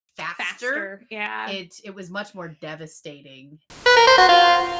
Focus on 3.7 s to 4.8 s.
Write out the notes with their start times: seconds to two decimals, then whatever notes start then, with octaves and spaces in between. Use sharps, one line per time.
3.86 B4
3.96 A#4
4.07 C5
4.18 F#4
4.29 F4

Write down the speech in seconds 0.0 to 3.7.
faster, Faster. Yeah. it it was much more devastating.